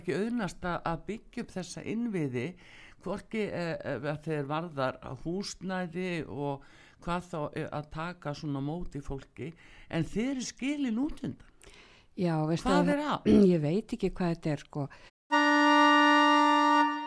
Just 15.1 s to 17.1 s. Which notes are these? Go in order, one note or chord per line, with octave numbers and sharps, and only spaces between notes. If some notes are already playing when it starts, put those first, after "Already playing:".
D4 A#5